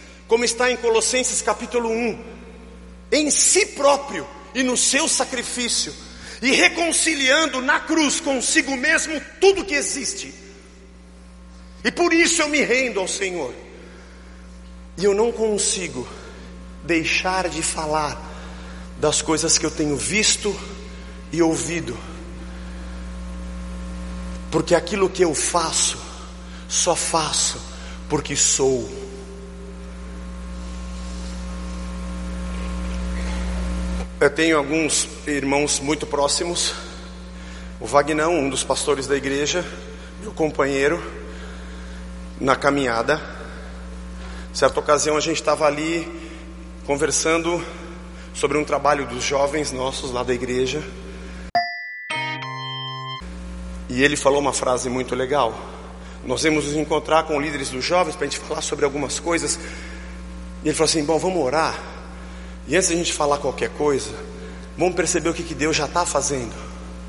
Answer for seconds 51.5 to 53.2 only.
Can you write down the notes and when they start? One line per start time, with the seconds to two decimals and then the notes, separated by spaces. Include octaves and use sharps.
51.55 F5 A6 B6
52.11 C3 D#4 A#4 D#5 G7
52.43 C6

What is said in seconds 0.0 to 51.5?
como está em Colossenses capítulo 1 em si próprio e no seu sacrifício, e reconciliando na cruz consigo mesmo tudo que existe. E por isso eu me rendo ao Senhor. E eu não consigo deixar de falar das coisas que eu tenho visto e ouvido. Porque aquilo que eu faço, só faço porque sou Eu tenho alguns irmãos muito próximos. O Vagnão, um dos pastores da igreja, meu companheiro na caminhada. Certa ocasião a gente estava ali conversando sobre um trabalho dos jovens nossos lá da igreja.